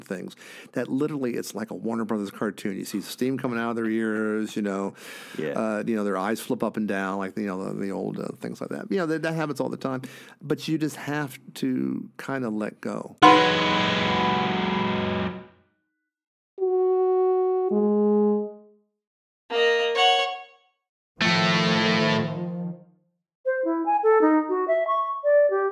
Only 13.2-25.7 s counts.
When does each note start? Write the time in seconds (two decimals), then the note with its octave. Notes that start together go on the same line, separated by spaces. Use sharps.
13.23 F#3 G#3 D#4 B4 F#5 C6
16.60 F#4
17.71 G#3
19.50 A#3 D#5
19.95 C#5 F#5
21.22 A2 D#3 F3 A3
23.46 C5
23.65 E4
23.86 G#5
24.03 A4
24.21 D#4
24.49 F#4
24.68 E5
24.87 C#6
25.24 D5
25.50 G4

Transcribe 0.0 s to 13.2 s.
things that literally it's like a Warner Brothers cartoon. You see steam coming out of their ears you know Yeah. uh, you know their eyes flip up and down like you know the, the old uh, things like that. You know that, that happens all the time but you just have to kind of let go.